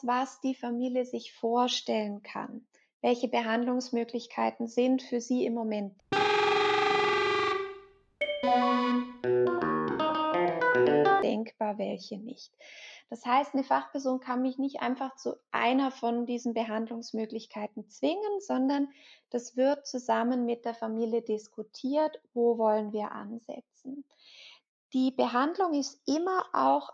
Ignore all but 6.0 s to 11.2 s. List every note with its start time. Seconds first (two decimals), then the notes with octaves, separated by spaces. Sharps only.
6.13 G4 G#4
8.21 D5 C#7 G7
8.43 B3 C#5 F#5
8.62 C#6
9.24 B2
9.47 F4
9.62 D#2
9.88 C#2
10.00 D#4
10.15 D#4
10.34 F3
10.48 E3
10.61 B4
10.75 B2
10.87 D3
11.05 G4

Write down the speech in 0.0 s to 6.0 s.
was die Familie sich vorstellen kann. Welche Behandlungsmöglichkeiten sind für sie im Moment